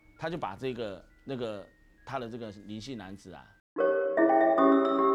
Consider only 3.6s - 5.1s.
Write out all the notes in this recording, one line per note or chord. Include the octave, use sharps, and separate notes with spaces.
D#4 G4 A#4 C#5
E4 G#4 C#5 E5
G5
E5
C#4 G4 C#5 D#6
E6
E6
G4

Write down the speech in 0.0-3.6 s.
他就把这个那个他的这个林姓男子啊，